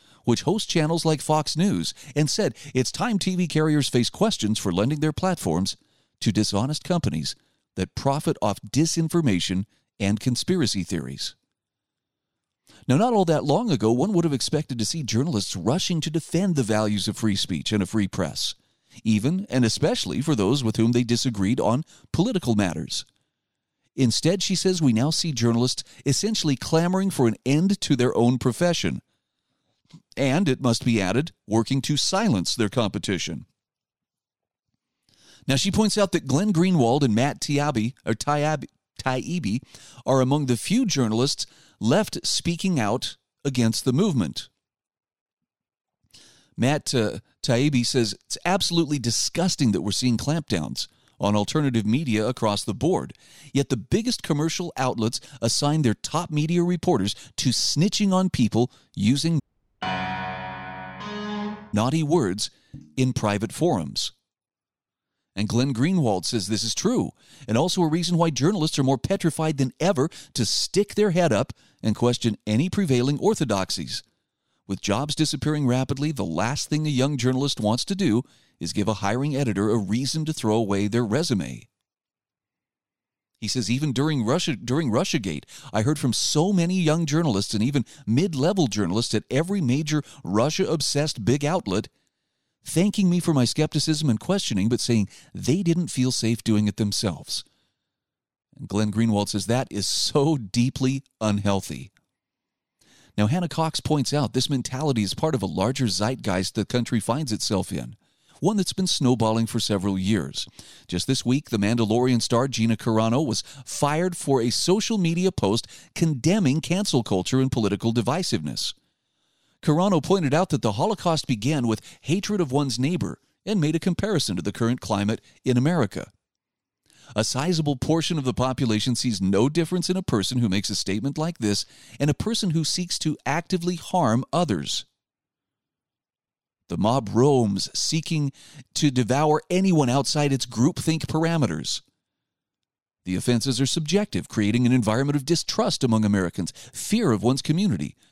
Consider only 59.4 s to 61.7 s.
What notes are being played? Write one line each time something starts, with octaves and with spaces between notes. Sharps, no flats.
C2 F#2 F#5
G#3